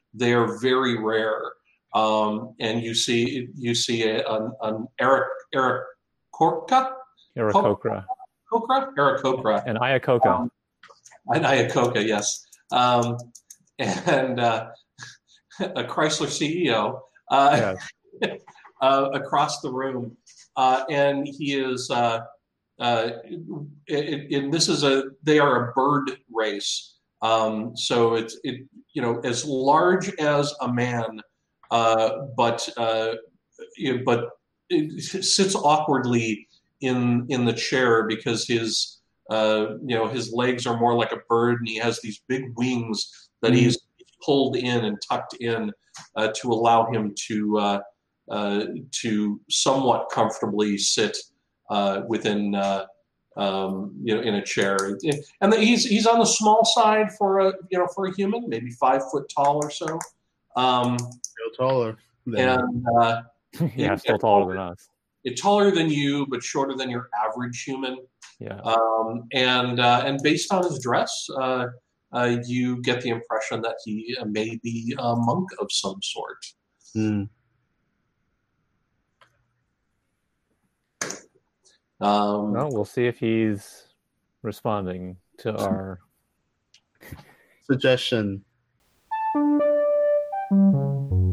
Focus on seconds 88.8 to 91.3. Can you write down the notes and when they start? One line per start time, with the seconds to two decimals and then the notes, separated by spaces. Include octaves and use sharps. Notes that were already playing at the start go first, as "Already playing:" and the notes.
89.11 A5
89.35 D4
89.59 D5
90.32 G5
90.51 G3
90.73 C#3
91.10 F#2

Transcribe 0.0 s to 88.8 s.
They are very rare. Um, and you see you see a, an, an Eric Eric Korka? Aarakocra Kokra Eric Kokra and Ayakoka. and Ayakoka, yes, um, and uh, a Chrysler CEO uh, uh, across the room, uh, and he is. Uh, uh, it, it, this is a they are a bird race, um, so it's it you know as large as a man, uh, but uh, but it sits awkwardly in in the chair because his uh, you know his legs are more like a bird and he has these big wings that he's pulled in and tucked in uh, to allow him to uh, uh, to somewhat comfortably sit uh, within uh, um, you know in a chair. And he's he's on the small side for a you know for a human, maybe five foot tall or so. Um, Still taller. than- and uh, yeah, still taller than us. it's taller than you, but shorter than your average human. Yeah. Um, and uh, and based on his dress, uh, uh, you get the impression that he uh, may be a monk of some sort. Hmm. Um, Well, we'll see if he's responding to our. Suggestion: